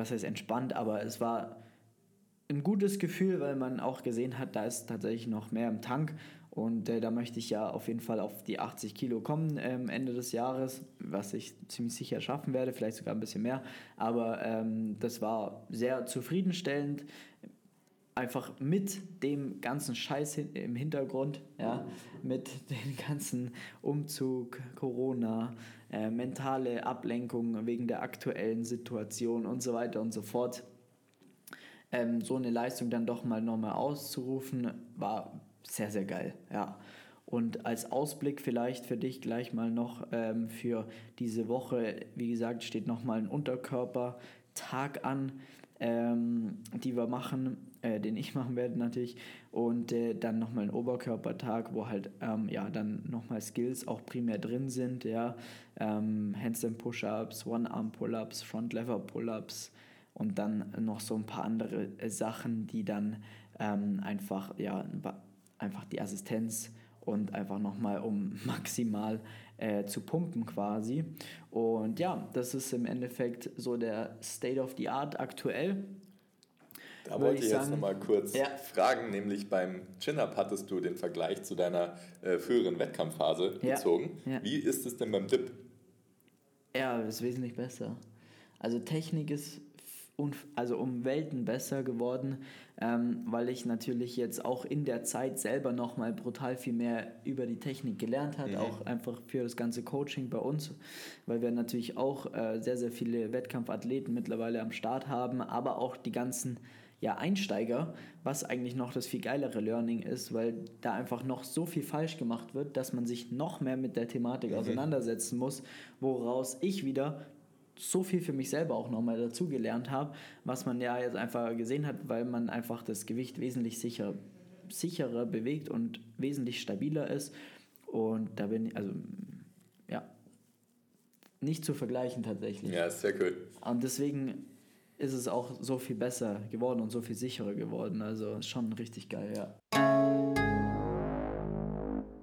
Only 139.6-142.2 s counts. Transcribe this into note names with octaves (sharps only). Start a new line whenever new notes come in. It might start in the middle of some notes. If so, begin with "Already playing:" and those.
C#3 A3
G#1 G#4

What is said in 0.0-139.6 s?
was heißt entspannt, aber es war ein gutes Gefühl, weil man auch gesehen hat, da ist tatsächlich noch mehr im Tank. Und äh, da möchte ich ja auf jeden Fall auf die 80 Kilo kommen ähm, Ende des Jahres, was ich ziemlich sicher schaffen werde, vielleicht sogar ein bisschen mehr. Aber ähm, das war sehr zufriedenstellend einfach mit dem ganzen Scheiß im Hintergrund, ja, mit dem ganzen Umzug, Corona, äh, mentale Ablenkung wegen der aktuellen Situation und so weiter und so fort, ähm, so eine Leistung dann doch mal nochmal auszurufen, war sehr, sehr geil, ja. Und als Ausblick vielleicht für dich gleich mal noch ähm, für diese Woche, wie gesagt, steht nochmal ein Unterkörpertag an, ähm, die wir machen äh, den ich machen werde natürlich. Und äh, dann nochmal ein Oberkörpertag, wo halt ähm, ja dann nochmal Skills auch primär drin sind, ja. Ähm, Handstand Push-Ups, One-Arm Pull-Ups, Front-Lever Pull-Ups und dann noch so ein paar andere äh, Sachen, die dann ähm, einfach, ja, einfach die Assistenz und einfach nochmal um maximal äh, zu pumpen quasi. Und ja, das ist im Endeffekt so der State of the Art aktuell. Da wollte ich, ich jetzt nochmal kurz ja. fragen, nämlich beim Chin-Up hattest du den Vergleich zu deiner äh, früheren Wettkampfphase ja. gezogen. Ja. Wie ist es denn beim Dip? Ja, ist wesentlich besser. Also Technik ist also um Welten besser geworden, ähm, weil ich natürlich jetzt auch in der Zeit selber nochmal brutal viel mehr über die Technik gelernt habe, mhm. auch einfach für das ganze Coaching bei uns, weil wir natürlich auch äh, sehr, sehr viele Wettkampfathleten mittlerweile am Start haben, aber auch die ganzen ja, Einsteiger, was eigentlich noch das viel geilere Learning ist, weil da einfach noch so viel falsch gemacht wird, dass man sich noch mehr mit der Thematik mhm. auseinandersetzen muss, woraus ich wieder so viel für mich selber auch nochmal dazugelernt habe, was man ja jetzt einfach gesehen hat, weil man einfach das Gewicht wesentlich sicher, sicherer bewegt und wesentlich stabiler ist. Und da bin ich, also ja, nicht zu vergleichen tatsächlich. Ja, ist sehr cool. Und deswegen ist es auch so viel besser geworden und so viel sicherer geworden. Also schon richtig geil, ja.